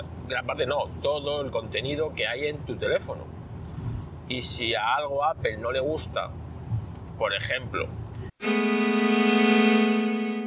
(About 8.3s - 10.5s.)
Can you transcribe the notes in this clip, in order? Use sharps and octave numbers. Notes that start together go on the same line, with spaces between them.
G#3 A3 B3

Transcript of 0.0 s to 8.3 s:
gran parte no, todo el contenido que hay en tu teléfono. Y si a algo Apple no le gusta, por ejemplo,